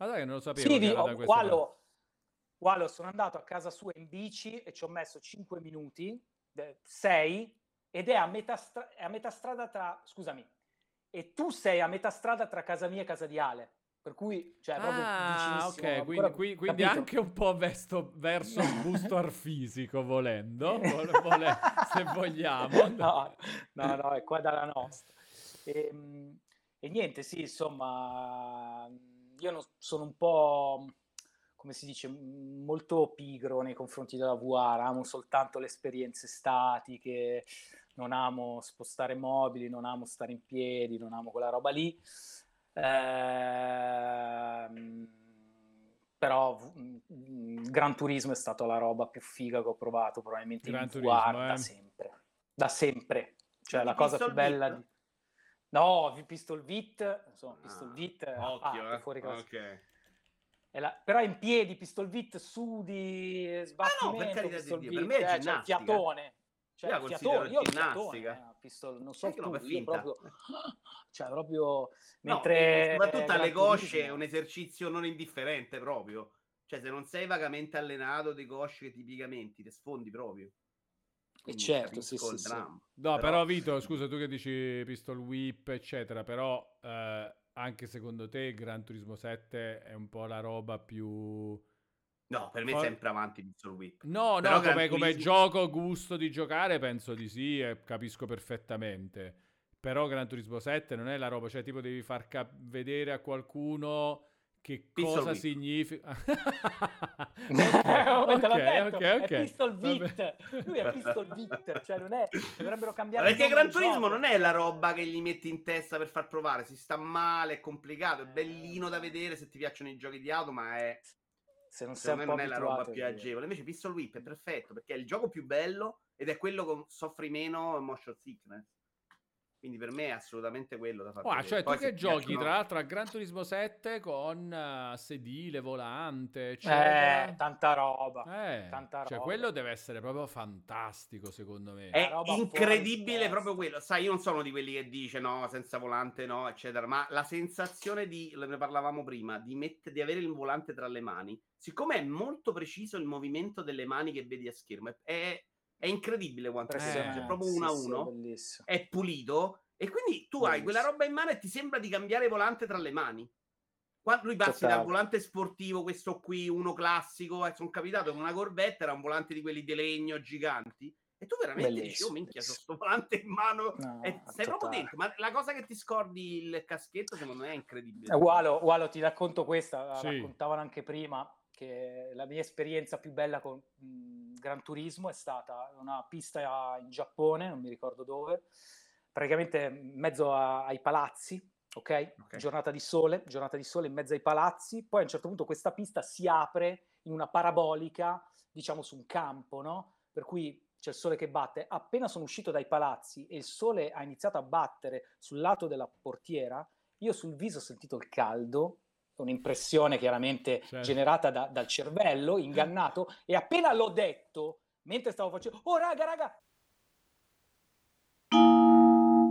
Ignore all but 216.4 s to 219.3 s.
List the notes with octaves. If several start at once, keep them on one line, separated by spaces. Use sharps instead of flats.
A#3 D#4 E4 F5 G#5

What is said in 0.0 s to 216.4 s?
Ma dai che non lo sapevo Sì, parti. Wallo, Wallo, sono andato a casa sua in bici e ci ho messo 5 minuti, 6, ed è a metà, stra- è a metà strada tra... Scusami, e tu sei a metà strada tra casa mia e casa di Ale. Per cui, cioè, proprio Ah, ok, ancora- quindi, qui- quindi anche un po' verso, verso il booster fisico, volendo, vol- vole- se vogliamo. no, no, no, è qua dalla nostra. E, e niente, sì, insomma, io non- sono un po', come si dice, molto pigro nei confronti della VR, amo soltanto le esperienze statiche, non amo spostare mobili, non amo stare in piedi, non amo quella roba lì. Ehm, però Gran Turismo è stata la roba più figa che ho provato probabilmente Gran in Turismo, da eh. sempre da sempre cioè la cosa più bella di... no Pistol Vit insomma Pistol Ah, Vit è a Occhio, eh. fuori classe. Ok. È la- però in piedi Pistol Vit su di sbattimento Ah, per carità di Pistol Dio, per me è eh, ginnastica. fiatone cioè, Io fiatone, io ginnastica. fiatone, eh, Pistol, non so tu, no, io finta. proprio cioè proprio No, mentre e soprattutto alle cosce è un esercizio non indifferente proprio. Cioè, se non sei vagamente allenato dei cosce che ti sfondi proprio. Quindi certo, sì, sì, sì. No, però, Però- Vito, scusa, tu che dici pistol whip, eccetera, però eh, anche secondo te Gran Turismo 7 è un po' la roba più... No, per me For- è sempre avanti Pistol Whip. No, Però no, come, come Turismo- gioco, gusto di giocare, penso di sì, e capisco perfettamente. Però Gran Turismo 7 non è la roba, cioè tipo devi far cap- vedere a qualcuno che Pistol cosa whip. significa. L'ho ok, detto, ok, è ok. Pistol. Vit. Lui è Pistol Vit, cioè non è dovrebbero cambiare Perché Gran Turismo gioco. non è la roba che gli metti in testa per far provare, si sta male, è complicato, è bellino da vedere se ti piacciono i giochi di auto, ma è se non sei secondo un po' non è la roba più agevole. Invece Pistol Whip è perfetto perché è il gioco più bello ed è quello che soffri meno motion sickness. Quindi per me è assolutamente quello da fare. Wow, cioè tu che giochi piacciono- tra l'altro a Gran Turismo 7 con eh, sedile, volante, eccetera. Eh, tanta roba. Eh, tanta cioè roba. quello deve essere proprio fantastico secondo me. È incredibile proprio quello. Sai, io non sono di quelli che dice no, senza volante no, eccetera. Ma la sensazione di, ne parlavamo prima, di, mette- di avere il volante tra le mani, siccome è molto preciso il movimento delle mani che vedi a schermo, è, è- è incredibile quanto è Impressionante, semplice, è proprio Sì, uno a sì, uno, è pulito. E quindi tu hai Bellissimo. quella roba in mano e ti sembra di cambiare volante tra le mani. Quando lui passi Totale. dal volante sportivo, questo qui, uno classico, eh, sono capitato con una Corvette, era un volante di quelli di legno giganti. E tu veramente dici, Bellissimo, oh minchia, bellissimo. sto volante in mano. No, e sei proprio totale. dentro. Ma la cosa che ti scordi il caschetto, secondo me, è incredibile. Eh, Walo, Walo, ti racconto questa, la Sì. raccontavano anche prima, che la mia esperienza più bella con mh, Gran Turismo è stata una pista in Giappone, non mi ricordo dove, praticamente in mezzo a- ai palazzi, ok? Ok. Giornata di sole, giornata di sole in mezzo ai palazzi, poi a un certo punto questa pista si apre in una parabolica, diciamo su un campo, no? Per cui c'è il sole che batte. Appena sono uscito dai palazzi e il sole ha iniziato a battere sul lato della portiera, io sul viso ho sentito il caldo, un'impressione chiaramente Certo. generata da- dal cervello, ingannato, e appena l'ho detto, mentre stavo facendo, oh raga, raga,